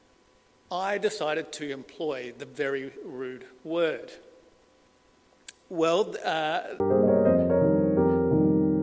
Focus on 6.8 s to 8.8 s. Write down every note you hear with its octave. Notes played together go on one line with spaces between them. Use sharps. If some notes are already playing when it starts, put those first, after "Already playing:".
Already playing: G2 G4 A#4
G3 A#3 G#4 C5
D#5
A#4 C#5
F2 C5 D#5
A#4 C#5
D#3 G3
F2 G4 A#4
D#3 G3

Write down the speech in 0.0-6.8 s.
I decided to employ the very rude word. Well, uh,